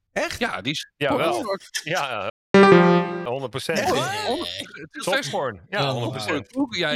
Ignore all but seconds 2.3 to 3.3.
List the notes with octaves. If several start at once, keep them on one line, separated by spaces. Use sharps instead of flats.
G3
G4
F3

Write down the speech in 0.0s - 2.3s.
Echt? ja, die is Ja, wel. Ja,